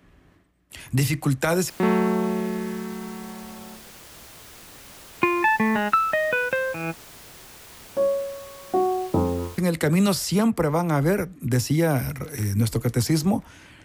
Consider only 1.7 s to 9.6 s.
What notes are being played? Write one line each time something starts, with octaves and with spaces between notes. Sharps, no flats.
F#3 A3
F4
A5
A3
G#3
E6
D#5
B4
C5
E3
C#5
F#4
F2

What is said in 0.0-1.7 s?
Dificultades